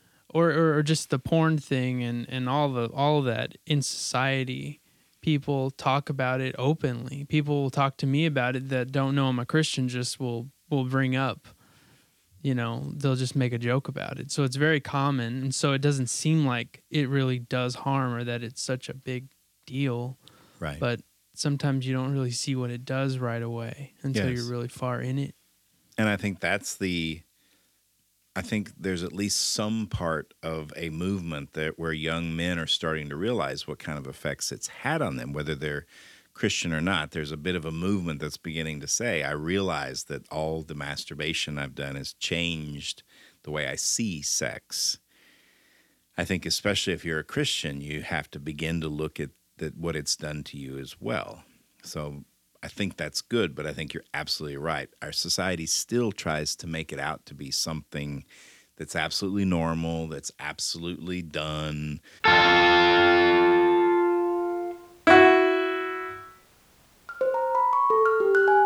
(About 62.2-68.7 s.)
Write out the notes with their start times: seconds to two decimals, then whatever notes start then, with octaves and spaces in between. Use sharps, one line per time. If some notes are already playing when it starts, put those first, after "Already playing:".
62.25 F4 A4
65.07 E4 F#4
67.09 F6
67.21 C5
67.34 A#5
67.55 B5
67.73 C#6
67.90 A4
68.06 F6
68.20 G4
68.35 F#6
68.48 G#5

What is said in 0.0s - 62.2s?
or, or, or just the porn thing and, and all the all of that in society people talk about it openly people will talk to me about it that don't know i'm a christian just will will bring up you know they'll just make a joke about it so it's very common and so it doesn't seem like it really does harm or that it's such a big deal Right. but sometimes you don't really see what it does right away until Yes. you're really far in it And I think that's the I think there's at least some part of a movement that where young men are starting to realize what kind of effects it's had on them, whether they're Christian or not. There's a bit of a movement that's beginning to say, I realize that all the masturbation I've done has changed the way I see sex. I think especially if you're a Christian, you have to begin to look at that what it's done to you as well. So I think that's good, but I think you're absolutely right. Our society still tries to make it out to be something that's absolutely normal, that's absolutely done,